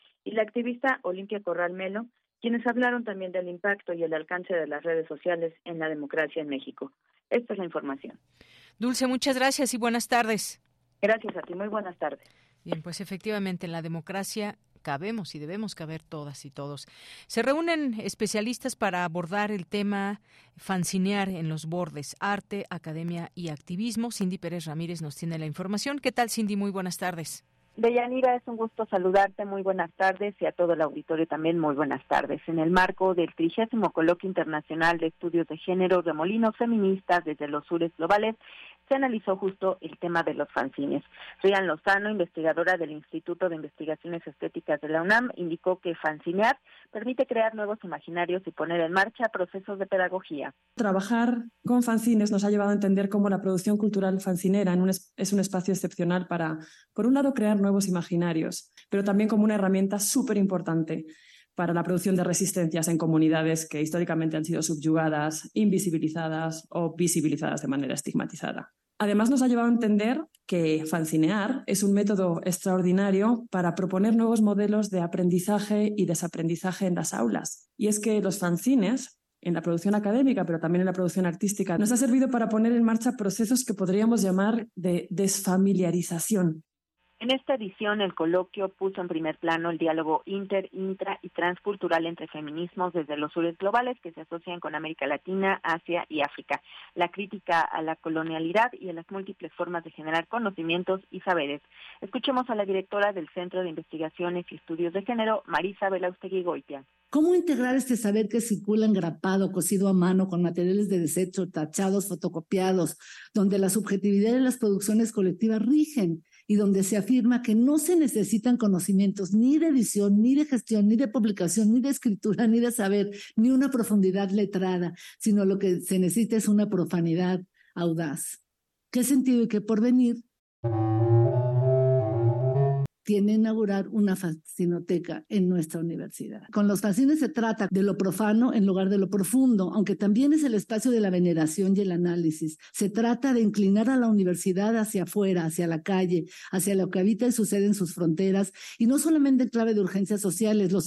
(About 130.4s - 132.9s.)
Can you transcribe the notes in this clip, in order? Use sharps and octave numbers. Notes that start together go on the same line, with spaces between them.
A#2
A2
A#2
C3
B2
B2
C3
A2
A#2
B2
C3
C#3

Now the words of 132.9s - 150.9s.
tiene inaugurar una fascinoteca en nuestra universidad. Con los fascines se trata de lo profano en lugar de lo profundo, aunque también es el espacio de la veneración y el análisis. Se trata de inclinar a la universidad hacia afuera, hacia la calle, hacia lo que habita y sucede en sus fronteras, y no solamente en clave de urgencias sociales, los